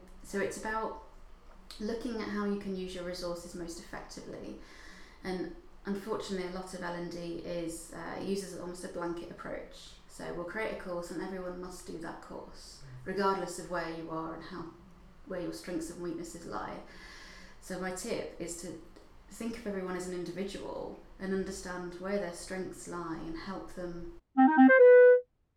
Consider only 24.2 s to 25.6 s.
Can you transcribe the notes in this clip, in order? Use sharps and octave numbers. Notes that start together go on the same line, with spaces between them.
C4
D#4
C4
C5
B4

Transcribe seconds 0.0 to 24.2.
so it's about looking at how you can use your resources most effectively. And unfortunately, a lot of L&D is uh, uses almost a blanket approach. So we'll create a course and everyone must do that course, regardless of where you are and how where your strengths and weaknesses lie. So my tip is to think of everyone as an individual and understand where their strengths lie and help them